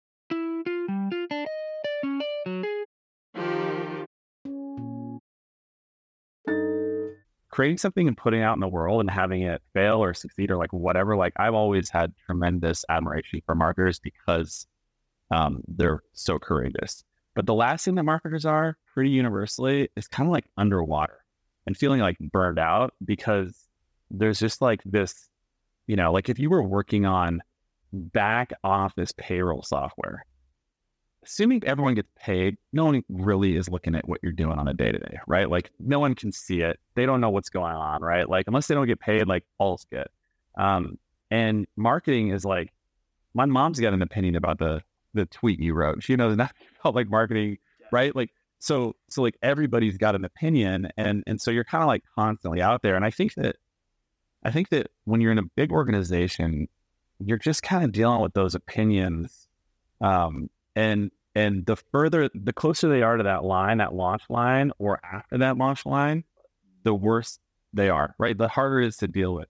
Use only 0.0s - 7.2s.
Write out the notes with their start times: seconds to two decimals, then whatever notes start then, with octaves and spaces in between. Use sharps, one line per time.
0.31 E4
0.66 F4
0.88 G3
1.12 F4
1.31 D4
1.46 D#5
1.84 D5
2.03 C#4
2.20 D5
2.46 F#3
2.63 G#4
3.33 D#3 F3 G4
4.45 C#4
4.77 A#2
6.47 G2 D#4 A4 A6